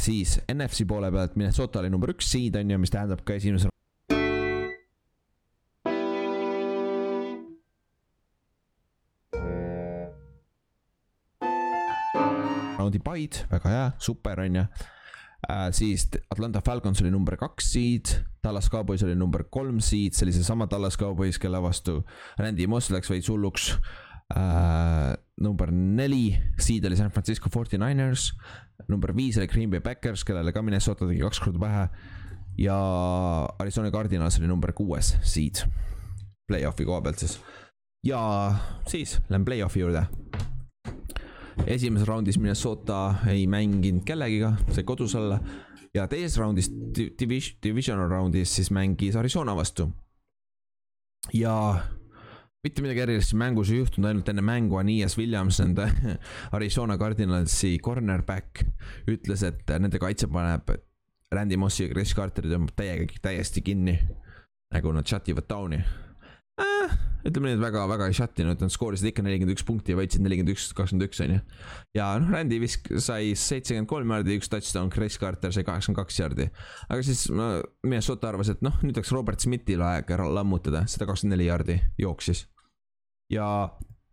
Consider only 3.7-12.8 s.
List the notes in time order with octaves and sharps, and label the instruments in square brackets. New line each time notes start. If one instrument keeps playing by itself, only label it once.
[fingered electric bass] G1 D4 [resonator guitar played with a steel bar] A3 [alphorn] F#4 [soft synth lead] B6
[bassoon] G3 [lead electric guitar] B3 [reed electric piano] E4
[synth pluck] G1 C2 A#4 [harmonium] F2
[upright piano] B3 [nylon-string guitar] C4 F4 C5 [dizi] A5
[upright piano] F5
G5 F#6
[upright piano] A1 G#2 C#3 [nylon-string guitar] C4 D4 C5
[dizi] A#5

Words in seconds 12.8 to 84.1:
raundi bye'd, väga hea, super on ju uh,. siis Atlanta Falcons oli number kaks seed, Dallas Cowboys oli number kolm seed, see oli seesama Dallas Cowboys, kelle vastu Randy Moss läks veits hulluks Uh, number neli, seed oli San Francisco 49ers. number viis oli Green Bay Packers, kellele ka Minnesota tegi kaks korda pähe. Ja Arizona Cardinals oli number kuues seed, play-off'i koha pealt siis. ja siis lähen play-off'i juurde. esimeses raundis Minnesota ei mänginud kellegiga, sai kodus olla. ja teises raundis, division, divisional raundis siis mängis Arizona vastu. ja mitte midagi erilist mängus ei juhtunud, ainult enne mängu Anias Williams, nende Arizona Cardinalsi cornerback ütles, et nende kaitse paneb Randy Mossi ja Chris Carteri tõmbab täiega, täiesti kinni. nagu nad shut ivad down'i äh,. ütleme nii, et väga, väga ei shut inud, nad skoorisid ikka nelikümmend üks punkti ja võitsid nelikümmend üks, kakskümmend üks on ju. ja noh, Randy visk-, sai seitsekümmend kolm jaardi, üks touchdown, Chris Carter sai kaheksakümmend kaks jaardi. aga siis no, Minnesota arvas, et noh, nüüd oleks Robert Smithil aeg ära lammutada, sada kakskümmend neli jaardi jooksis. ja